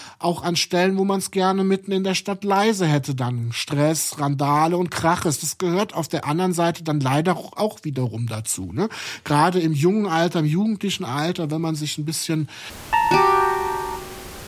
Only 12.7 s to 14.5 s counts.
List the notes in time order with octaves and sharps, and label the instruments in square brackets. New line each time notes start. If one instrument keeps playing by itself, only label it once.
[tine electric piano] A5 A#5
[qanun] F#4 G4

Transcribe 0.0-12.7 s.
auch an Stellen, wo man es gerne mitten in der Stadt leise hätte, dann Stress, Randale und Krach ist. Das gehört auf der anderen Seite dann leider auch wiederum dazu. Ne? Gerade im jungen Alter, im jugendlichen Alter, wenn man sich ein bisschen